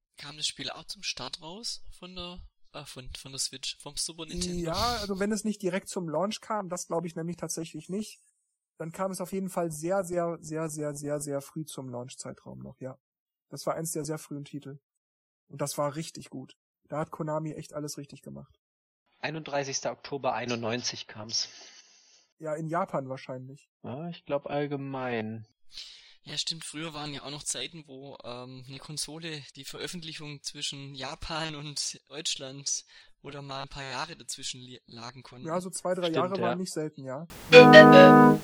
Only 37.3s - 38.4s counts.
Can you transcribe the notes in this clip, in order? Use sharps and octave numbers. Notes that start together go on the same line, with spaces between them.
D#3 G#3 B3 B4
D#5
C#5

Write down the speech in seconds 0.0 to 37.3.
Kam das Spiel auch zum Start raus von der, äh, von, von der Switch, vom Super Nintendo? Ja, also wenn es nicht direkt zum Launch kam, das glaube ich nämlich tatsächlich nicht, dann kam es auf jeden Fall sehr, sehr, sehr, sehr, sehr, sehr früh zum Launch-Zeitraum noch, ja. Das war eins der sehr frühen Titel. Und das war richtig gut. Da hat Konami echt alles richtig gemacht. 31. Oktober 91 kam's. Ja, in Japan wahrscheinlich. Ja, ich glaube allgemein. Ja, stimmt. Früher waren ja auch noch Zeiten, wo ähm, eine Konsole die Veröffentlichung zwischen Japan und Deutschland oder mal ein paar Jahre dazwischen lagen konnten. Ja, so zwei, drei Stimmt, Jahre ja. waren nicht selten, ja.